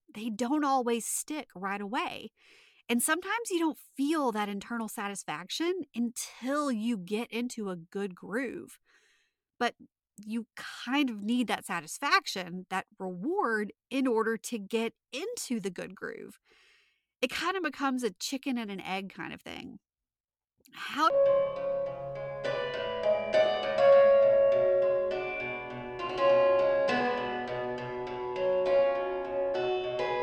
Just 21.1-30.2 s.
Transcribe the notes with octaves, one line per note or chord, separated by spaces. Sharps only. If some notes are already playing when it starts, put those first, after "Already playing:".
Already playing: C#3 G#3 C#5
F3
C#3
C#3
G#3
A2 B4 D5
A2
G#3
G#3 D5 F#5
A2
C#5 F5
A2
B2
B2
G#3
G#3 D4 F#4
B2
B2
B2 F4
F#4
C#4 F4
B2
G#3
G#3 B3 D4
B2
B2
B2
B2
F#3
F#3 C#4 F4
B2
B2
B2 F#4 A4
B2
G#4 B4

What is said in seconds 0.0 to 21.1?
they don't always stick right away. And sometimes you don't feel that internal satisfaction until you get into a good groove. But you kind of need that satisfaction, that reward, in order to get into the good groove. It kind of becomes a chicken and an egg kind of thing. How